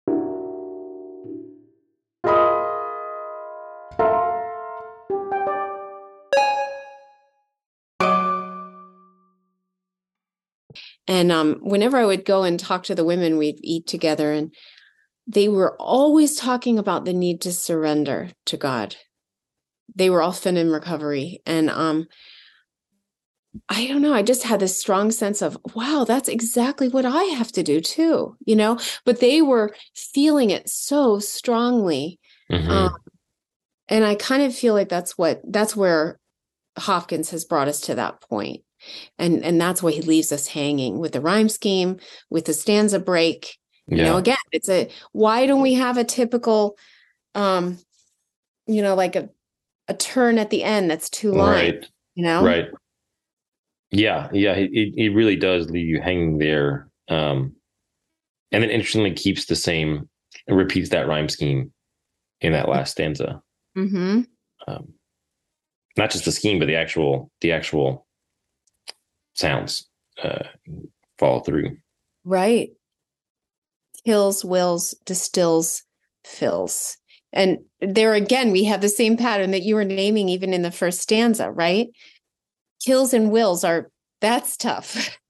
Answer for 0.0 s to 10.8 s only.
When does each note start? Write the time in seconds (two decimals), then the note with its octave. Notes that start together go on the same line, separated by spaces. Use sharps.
0.08 D4 E4 F#4 G4 A#4
2.24 F4 G#4 A#4 D#5 B5 D#6
3.99 A4 E5 F5 A#5 C6
5.10 G4
5.32 G5
5.47 D5
6.33 C#5 G#5
8.00 F#3 D#5 D6